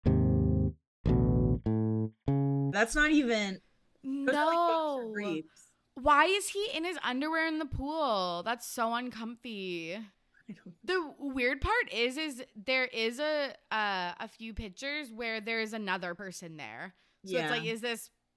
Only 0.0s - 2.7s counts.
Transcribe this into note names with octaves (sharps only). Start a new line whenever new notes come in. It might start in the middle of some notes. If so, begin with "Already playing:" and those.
D#2 G#2 C3
A1 D2 B2
A2
C#3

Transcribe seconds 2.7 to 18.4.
That's not even. Those are, like, no. Why is he in his underwear in the pool? That's so uncomfy. The weird part is is there is a uh, a few pictures where there is another person there. So Yeah. it's like is this